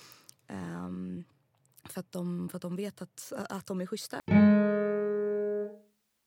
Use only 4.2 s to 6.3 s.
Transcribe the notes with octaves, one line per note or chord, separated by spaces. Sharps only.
G#3 A4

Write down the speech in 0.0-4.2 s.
Ehm, för, att de, för att de vet att, att de är schyssta.